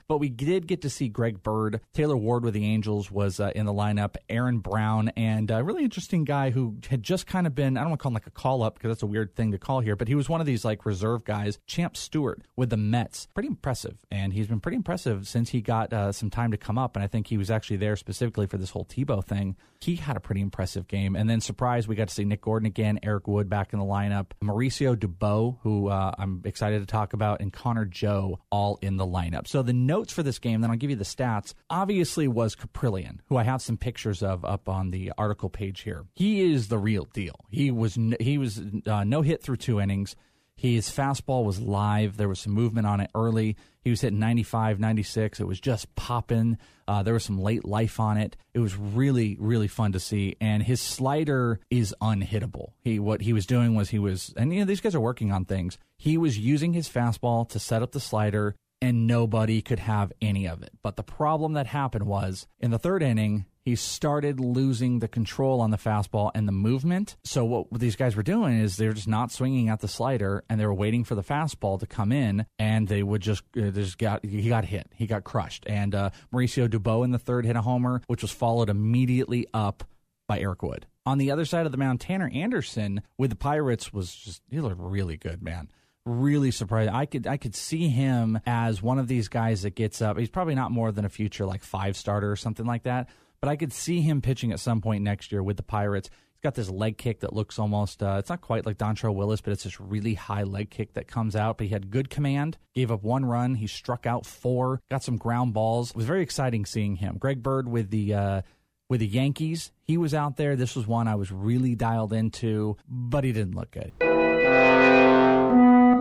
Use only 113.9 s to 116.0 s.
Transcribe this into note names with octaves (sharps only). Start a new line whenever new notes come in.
D#2 E3 B4
F2 C3
B3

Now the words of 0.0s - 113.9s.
But we did get to see Greg Bird. Taylor Ward with the Angels was uh, in the lineup. Aaron Brown and a really interesting guy who had just kind of been, I don't want to call him like a call up because that's a weird thing to call here, but he was one of these like reserve guys, Champ Stewart with the Mets. Pretty impressive. And he's been pretty impressive since he got uh, some time to come up. And I think he was actually there specifically for this whole Tebow thing. He had a pretty impressive game. And then, surprise, we got to see Nick Gordon again, Eric Wood back in the lineup, Mauricio Dubon, who uh, I'm excited to talk about, and Connor Joe all in the lineup. So the notes for this game, then I'll give you the stats, obviously was Kaprielian, who I have some pictures of up on the article page here. He is the real deal. He was, he was uh, no hit through two innings. His fastball was live. There was some movement on it early. He was hitting 95, 96. It was just popping. Uh, there was some late life on it. It was really, really fun to see. And his slider is unhittable. He, what he was doing was he was, and you know, these guys are working on things. He was using his fastball to set up the slider and nobody could have any of it. But the problem that happened was in the third inning, he started losing the control on the fastball and the movement. So what these guys were doing is they're just not swinging at the slider and they were waiting for the fastball to come in and they would just, uh, just got, he got hit. He got crushed. And, uh, Mauricio Dubon in the third hit a homer, which was followed immediately up by Eric Wood. On the other side of the mound, Tanner Anderson with the Pirates was just, he looked really good, man really surprised. I could I could see him as one of these guys that gets up. He's probably not more than a future like five starter or something like that but I could see him pitching at some point next year with the Pirates. He's got this leg kick that looks almost, uh, it's not quite like Dontrelle Willis, but it's this really high leg kick that comes out. But he had good command, gave up one run. He struck out four, got some ground balls. It was very exciting seeing him. Greg Bird with the, uh, with the Yankees, he was out there. This was one I was really dialed into, but he didn't look good.